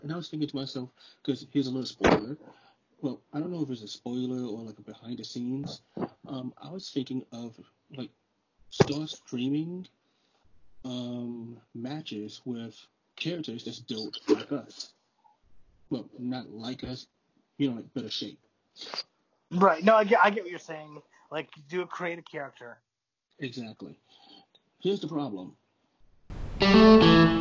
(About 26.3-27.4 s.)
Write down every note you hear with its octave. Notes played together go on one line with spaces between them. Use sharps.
G3
A3
E3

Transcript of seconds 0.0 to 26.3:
And I was thinking to myself, because here's a little spoiler. Well, I don't know if it's a spoiler or like a behind the scenes. Um, I was thinking of like start streaming um, matches with characters that's built like us. Well, not like us, you know, like better shape. Right. No, I get, I get what you're saying. Like, do a create a character. Exactly. Here's the problem.